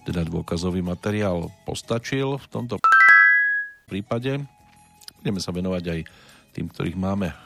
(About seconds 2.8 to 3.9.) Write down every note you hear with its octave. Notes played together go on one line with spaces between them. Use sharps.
E6
G6
B6
G#6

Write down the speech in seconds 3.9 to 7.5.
prípade. Budeme sa venovať aj tým, ktorých máme